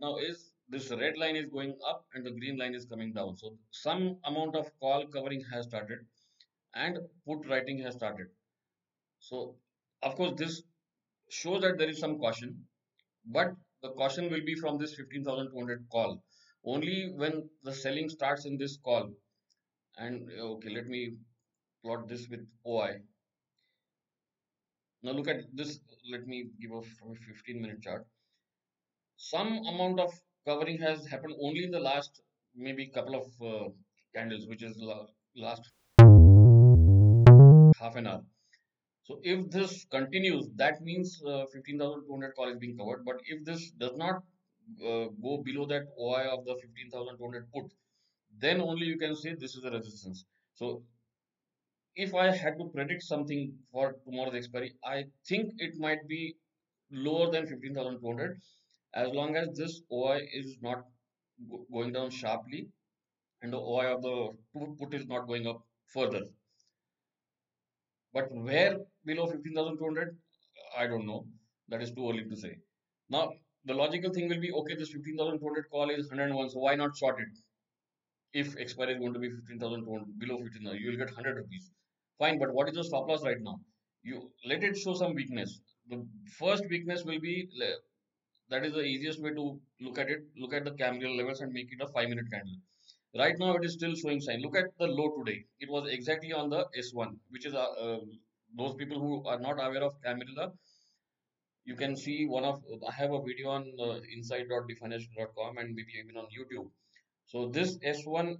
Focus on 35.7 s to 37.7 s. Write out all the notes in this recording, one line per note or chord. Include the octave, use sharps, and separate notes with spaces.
A#2
G#2
E2
G2
G#2
B2
A#2
B2
E2
G2
G#2
A#2
B2
C#3
D#3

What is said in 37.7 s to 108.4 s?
half an hour. So if this continues, that means uh, 15,200 call is being covered. But if this does not uh, go below that OI of the 15,200 put, then only you can say this is a resistance. So if I had to predict something for tomorrow's expiry, I think it might be lower than 15,200 as long as this OI is not going down sharply and the OI of the put is not going up further. But where below 15,200, I don't know. That is too early to say. Now, the logical thing will be okay, this 15,200 call is 101, so why not short it? If expiry is going to be 15,200 below 15,000, you will get 100 rupees. Fine, but what is the stop loss right now? You let it show some weakness. The first weakness will be that is the easiest way to look at it. Look at the candle levels and make it a five minute candle. Right now, it is still showing sign. Look at the low today. It was exactly on the S1, which is a, uh, those people who are not aware of Camarilla. You can see one of I have a video on uh, inside.dfinancial.com and maybe even on YouTube. So this S1